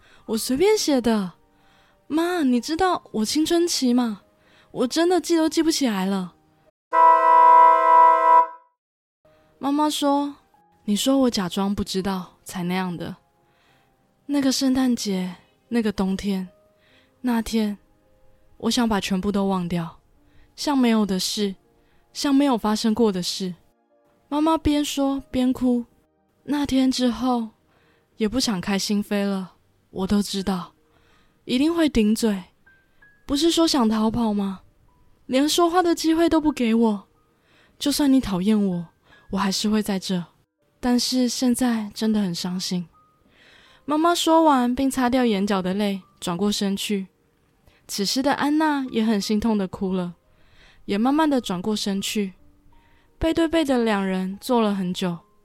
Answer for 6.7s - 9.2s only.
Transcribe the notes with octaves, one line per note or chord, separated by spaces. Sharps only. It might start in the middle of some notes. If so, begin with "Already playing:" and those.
E4 B4 C5